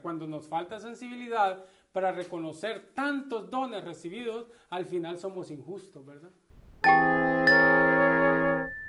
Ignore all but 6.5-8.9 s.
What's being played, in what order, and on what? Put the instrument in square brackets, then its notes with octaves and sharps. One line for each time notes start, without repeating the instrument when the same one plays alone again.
[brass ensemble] E3 C4 G#4 [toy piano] G4 G5 A5 [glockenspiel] A6
[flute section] A#4 C#5 [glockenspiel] A6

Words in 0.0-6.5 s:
Cuando nos falta sensibilidad para reconocer tantos dones recibidos, al final somos injustos, ¿verdad?